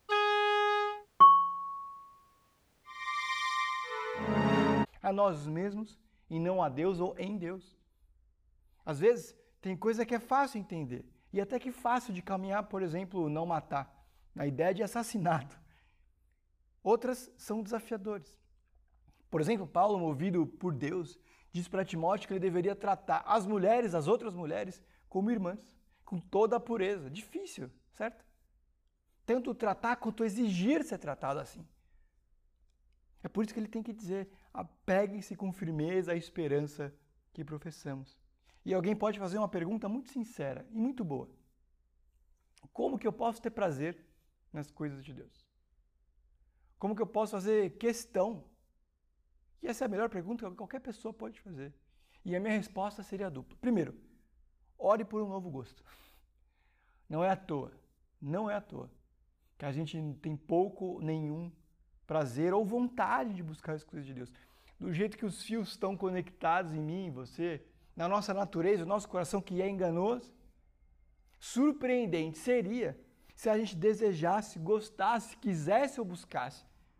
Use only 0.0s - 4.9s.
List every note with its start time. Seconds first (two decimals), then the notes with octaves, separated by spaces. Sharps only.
0.10 G#4
1.20 C#6
2.83 C6 D6 A#6
3.80 A4 B4
4.13 F2 C#3 G#3 A3 A#5